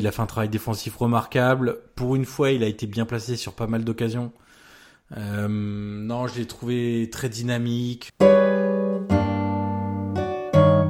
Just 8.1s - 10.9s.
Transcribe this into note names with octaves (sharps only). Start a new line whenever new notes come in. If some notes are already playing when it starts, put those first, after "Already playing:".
G3 G#4 B4 C#5 D5
G2 A#3 D4
F#4 D5
G2 D#3 C#5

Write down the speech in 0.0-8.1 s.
Il a fait un travail défensif remarquable. Pour une fois, il a été bien placé sur pas mal d'occasions. Euh, non, je l'ai trouvé très dynamique.